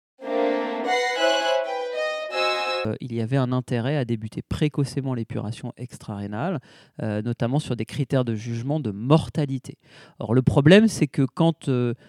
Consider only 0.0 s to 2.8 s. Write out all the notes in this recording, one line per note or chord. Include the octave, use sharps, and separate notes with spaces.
A3 A#3 C4 D4
B4 F#5 A#6 C7
E4 C5 C#5 E5 G#5 F#6
B4 G5
D#5
F#4 C5 D#5 G#5 E6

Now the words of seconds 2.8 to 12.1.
il y avait un intérêt à débuter précocement l'épuration extra-rénale, euh, notamment sur des critères de jugement de mortalité. Or, le problème, c'est que quand euh,